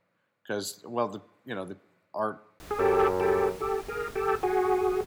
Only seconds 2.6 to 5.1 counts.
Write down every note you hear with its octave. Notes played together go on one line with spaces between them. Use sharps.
G#4
F#2 G4 A4
G4 A4
G4 A4
G#4 A#4
G4 A4
F#4 G#4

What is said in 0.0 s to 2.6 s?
because well, the you know the art